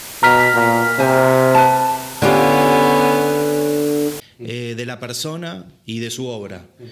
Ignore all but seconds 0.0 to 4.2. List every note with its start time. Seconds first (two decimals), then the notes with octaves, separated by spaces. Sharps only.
0.23 B2 A#5 F6 B6
0.55 A#2
0.99 C3 C5 G#5
1.55 B4 A5
2.22 D3 B3 C#4 F4 G4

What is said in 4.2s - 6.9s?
eh, de la persona y de su obra.